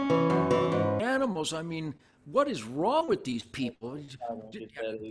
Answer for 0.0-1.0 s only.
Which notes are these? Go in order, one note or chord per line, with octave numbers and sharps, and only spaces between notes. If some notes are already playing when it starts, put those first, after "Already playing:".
Already playing: C#4
E3
F#2
E3
G#2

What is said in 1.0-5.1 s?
animals. I mean, what is wrong with these people? that.